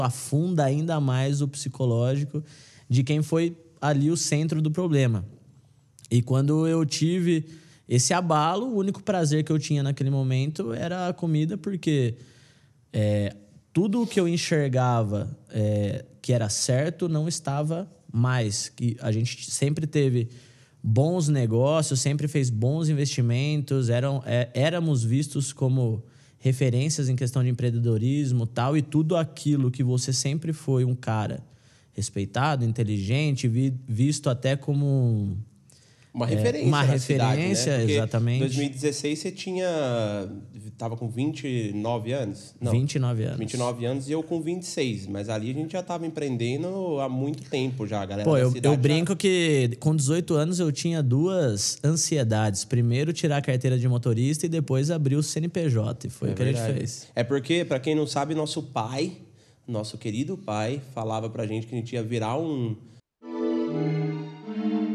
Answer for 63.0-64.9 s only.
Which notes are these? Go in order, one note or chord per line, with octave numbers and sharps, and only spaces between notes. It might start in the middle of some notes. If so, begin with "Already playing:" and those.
B3 E4 A4 D5 E5 B5
D#3 D4 G#4 F#5 C7
A#5
G#3 A3 D#4 A4 F5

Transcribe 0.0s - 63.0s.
afunda ainda mais o psicológico de quem foi ali o centro do problema. E quando eu tive esse abalo, o único prazer que eu tinha naquele momento era a comida, porque é, tudo o que eu enxergava é, que era certo não estava mais. Que a gente sempre teve bons negócios, sempre fez bons investimentos, eram, é, éramos vistos como referências em questão de empreendedorismo tal, e tudo aquilo que você sempre foi um cara respeitado, inteligente, vi- visto até como um- Uma É, referência. uma na cidade, referência, né? Exatamente. Em 2016 você tinha. Tava com 29 anos? Não. 29 anos. 29 anos e eu com 26. Mas ali a gente já tava empreendendo há muito tempo já, a galera. Pô, eu, eu já- brinco que com 18 anos eu tinha duas ansiedades. Primeiro, tirar a carteira de motorista e depois abrir o CNPJ. E foi É o que a verdade. gente fez. É porque, pra quem não sabe, nosso pai, nosso querido pai, falava pra gente que a gente ia virar um,